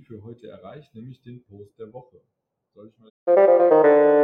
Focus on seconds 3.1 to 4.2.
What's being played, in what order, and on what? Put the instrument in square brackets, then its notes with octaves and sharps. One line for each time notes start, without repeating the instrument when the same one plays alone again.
[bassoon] F3
G3
F3
F3
D#3
D3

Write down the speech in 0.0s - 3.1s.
für heute erreicht, nämlich den Post der Woche. Soll ich mal